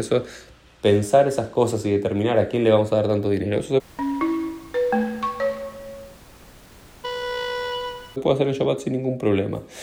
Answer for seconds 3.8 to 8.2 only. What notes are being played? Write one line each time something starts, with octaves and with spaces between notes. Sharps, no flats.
C#4
E4
B4
A3
C#6
C#5
B4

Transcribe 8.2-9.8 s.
puede hacer en Shabbat sin ningún problema.